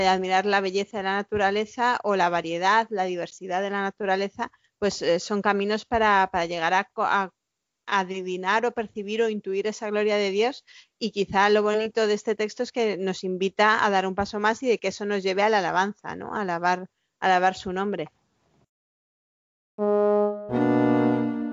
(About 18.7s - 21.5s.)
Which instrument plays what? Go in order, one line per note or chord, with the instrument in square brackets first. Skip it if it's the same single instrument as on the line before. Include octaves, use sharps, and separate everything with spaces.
[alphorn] G#3
[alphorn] B2 [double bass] A#3 D4